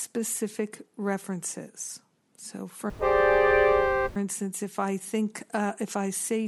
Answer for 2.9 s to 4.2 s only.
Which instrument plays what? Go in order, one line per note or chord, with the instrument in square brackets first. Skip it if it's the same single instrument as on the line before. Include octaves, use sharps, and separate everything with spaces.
[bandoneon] G4 C5 [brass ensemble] G#4 D5